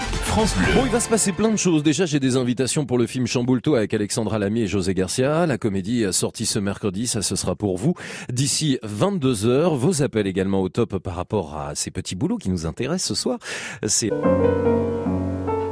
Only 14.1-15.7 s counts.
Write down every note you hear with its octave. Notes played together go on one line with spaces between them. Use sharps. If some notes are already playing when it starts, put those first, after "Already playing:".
Already playing: D3 A#4 B4
F#2 C5
A#4
B4
F#1 A#4
F#2
A4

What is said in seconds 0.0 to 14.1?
France Bleu. Bon, il va se passer plein de choses. Déjà, j'ai des invitations pour le film Chamboulto avec Alexandra Lamy et José Garcia. La comédie sortie ce mercredi, ça ce sera pour vous. D'ici 22 heures, vos appels également au top par rapport à ces petits boulots qui nous intéressent ce soir. C'est